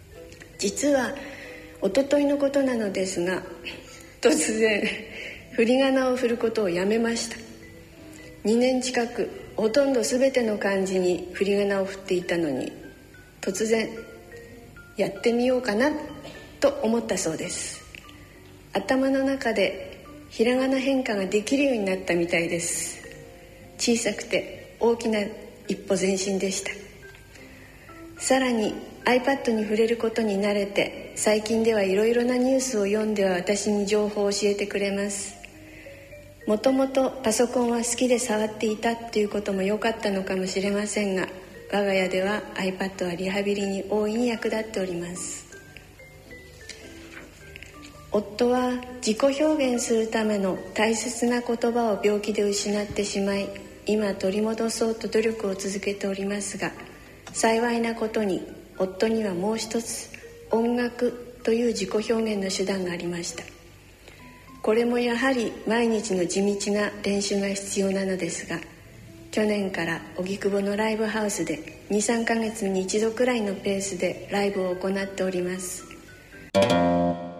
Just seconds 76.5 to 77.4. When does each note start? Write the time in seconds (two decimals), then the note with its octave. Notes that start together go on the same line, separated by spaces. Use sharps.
76.55 G2
76.62 B2
76.70 F2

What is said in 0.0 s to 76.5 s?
実はおとといのことなのですが突然振り仮名を振ることをやめました。2年近くほとんど全ての漢字に振り仮名を振っていたのに 突然やってみようかなと思ったそうです。頭の中でひらがな変化ができるようになったみたいです。小さくて大きな一歩前進でした。さらに iPad に触れることに慣れて最近ではいろいろなニュースを読んでは私に情報を教えてくれます。もともとパソコンは好きで触っていたっていうことも良かったのかもしれませんが 我が家では iPad はリハビリに大いに役立っております。夫は自己表現するための大切な言葉を病気で失ってしまい今取り戻そうと努力を続けておりますが幸いなことに夫にはもう一つ音楽という自己表現の手段がありました。これもやはり毎日の地道な練習が必要なのですが 去年から荻窪のライブハウスで23ヶ月に一度くらいのペースでライブを行っております。